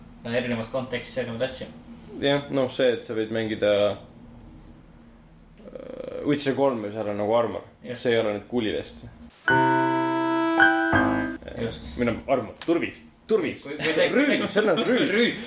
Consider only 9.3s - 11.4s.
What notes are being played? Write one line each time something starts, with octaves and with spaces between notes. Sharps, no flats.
C3 E4 F#6
G5 F#6 G6
G#1 G6